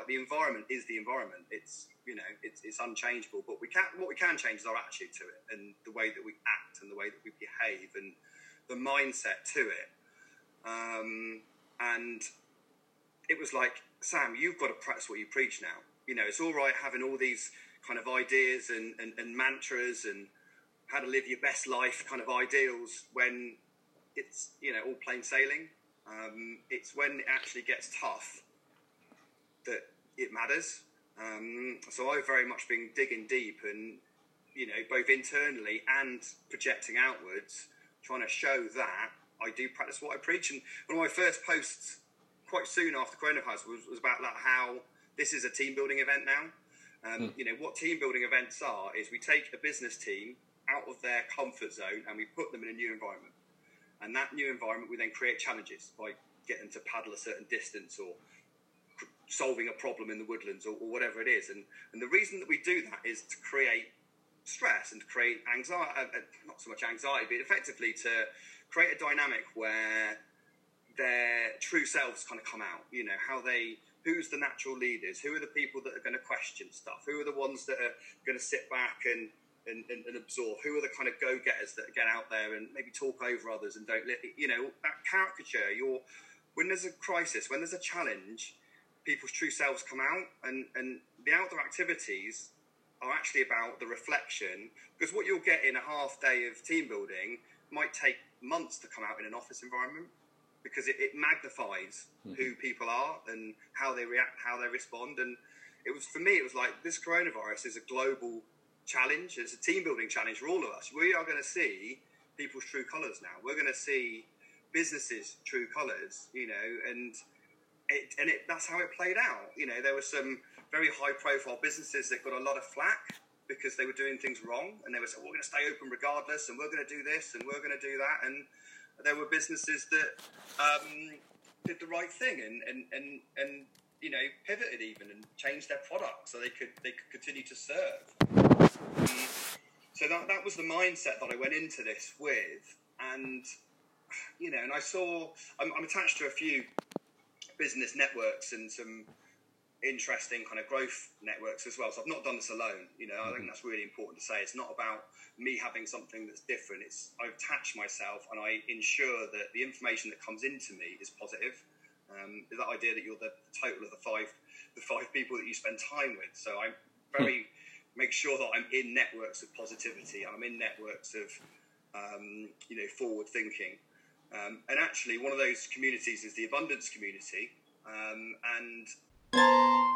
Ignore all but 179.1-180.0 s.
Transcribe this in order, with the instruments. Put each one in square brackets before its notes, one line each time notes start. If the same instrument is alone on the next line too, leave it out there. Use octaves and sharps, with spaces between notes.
[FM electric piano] B3 C5 [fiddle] A5 A#5 [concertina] C6 [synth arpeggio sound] G#6 A6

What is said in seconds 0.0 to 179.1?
Like the environment is the environment. It's, you know, it's, it's unchangeable. But we can, what we can change is our attitude to it and the way that we act and the way that we behave and the mindset to it. Um, and it was like, Sam, you've got to practice what you preach now. You know, it's all right having all these kind of ideas and, and, and mantras and how to live your best life kind of ideals when it's you know all plain sailing. Um, it's when it actually gets tough that it matters. Um, so I've very much been digging deep and you know both internally and projecting outwards, trying to show that I do practice what I preach. And one of my first posts, quite soon after coronavirus, was, was about like how this is a team building event now. Um, mm. You know what team building events are is we take a business team out of their comfort zone and we put them in a new environment. And that new environment, we then create challenges by getting to paddle a certain distance or solving a problem in the woodlands or, or, whatever it is. And, and the reason that we do that is to create stress and create anxiety, uh, uh, not so much anxiety, but effectively to create a dynamic where their true selves kind of come out. You know, how they, who's the natural leaders? Who are the people that are going to question stuff? Who are the ones that are going to sit back and and, and, and, absorb? Who are the kind of go getters that get out there and maybe talk over others and don't, let, you know, that caricature? You're, when there's a crisis, when there's a challenge, people's true selves come out, and, and the outdoor activities are actually about the reflection because what you'll get in a half day of team building might take months to come out in an office environment because it, it magnifies mm-hmm. who people are and how they react, how they respond. And it was for me, it was like this coronavirus is a global challenge. It's a team building challenge for all of us. We are going to see people's true colours now. We're going to see businesses' true colours, you know, and it, and it, that's how it played out. You know, there were some very high profile businesses that got a lot of flack because they were doing things wrong, and they were saying, "We're going to stay open regardless, and we're going to do this, and we're going to do that," and there were businesses that um, did the right thing, and and and and you know, pivoted even and changed their product so they could they could continue to serve. So that that was the mindset that I went into this with, and you know, and I saw I'm, I'm attached to a few business networks and some interesting kind of growth networks as well. So I've not done this alone. You know, I think mm-hmm. that's really important to say. It's not about me having something that's different. It's I attach myself and I ensure that the information that comes into me is positive. Um, that idea that you're the total of the five the five people that you spend time with. So I very make sure that I'm in networks of positivity. I'm in networks of um, you know forward thinking. Um, and actually, one of those communities is the abundance community, um, and